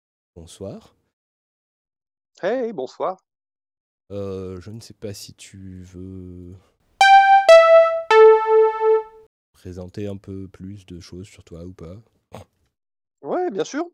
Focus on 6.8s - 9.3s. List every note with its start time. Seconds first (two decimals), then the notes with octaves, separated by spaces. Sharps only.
7.01 G5
7.49 E5
8.11 A4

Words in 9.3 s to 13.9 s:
présenter un peu plus de choses sur toi ou pas. Ouais, bien sûr.